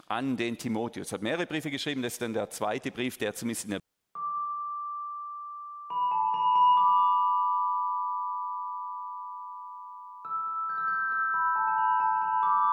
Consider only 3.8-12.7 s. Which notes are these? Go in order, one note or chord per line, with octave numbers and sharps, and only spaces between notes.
D6
B5
A5
B5
B5
D6
E6
G6
E6
G6
E6
B5
A5
A5
B5
A5
B5
D6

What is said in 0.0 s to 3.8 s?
an den Timotheus. Er hat mehrere Briefe geschrieben, das ist dann der zweite Brief, der zumindest in der